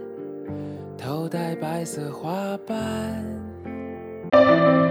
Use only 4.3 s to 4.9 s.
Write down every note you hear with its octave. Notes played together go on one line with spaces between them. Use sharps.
C4 D5
E3
C4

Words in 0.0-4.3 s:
头戴白色花瓣，